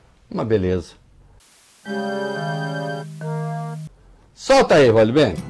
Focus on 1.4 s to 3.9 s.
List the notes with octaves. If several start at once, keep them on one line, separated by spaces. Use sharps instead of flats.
C#3 G3 G#3 G4 G6
D#3
D#3 A#3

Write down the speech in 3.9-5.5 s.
Solta aí, vale bem.